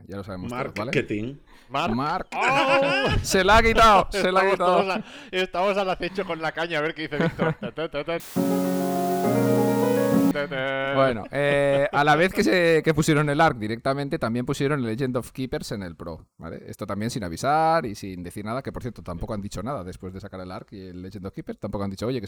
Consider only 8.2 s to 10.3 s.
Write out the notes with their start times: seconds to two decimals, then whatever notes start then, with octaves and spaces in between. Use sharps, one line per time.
8.36 C#3 F#3 C#4 F#4
8.50 G#4
8.65 F#4
8.80 F4
8.95 F4
9.09 F#4
9.24 B2 G#3 C#4 G#4
9.35 A#4
9.46 A#4
9.57 G#4
9.68 A#4
9.82 B4
9.97 C#5
10.11 C#3 F#3 C#4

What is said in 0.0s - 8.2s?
Ya lo sabemos todos, ¿vale? Marketing. Mark. ¡Oh! Se la ha quitado, se la ha quitado. a- estamos al acecho con la caña a ver qué dice Víctor.